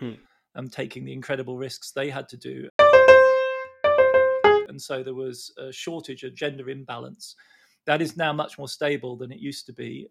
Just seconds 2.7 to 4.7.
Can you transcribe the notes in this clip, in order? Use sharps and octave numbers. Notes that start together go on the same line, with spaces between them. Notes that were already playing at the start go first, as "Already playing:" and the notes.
D5
C5
C5
D5
C5
C5
G#4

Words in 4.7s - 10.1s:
And so there was a shortage, a gender imbalance. That is now much more stable than it used to be.